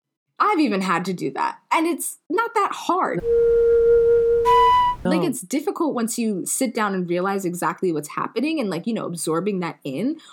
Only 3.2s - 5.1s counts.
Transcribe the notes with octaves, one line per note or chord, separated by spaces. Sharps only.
A#4
B5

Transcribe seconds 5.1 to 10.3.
Like it's difficult once you sit down and realize exactly what's happening and like, you know, absorbing that in.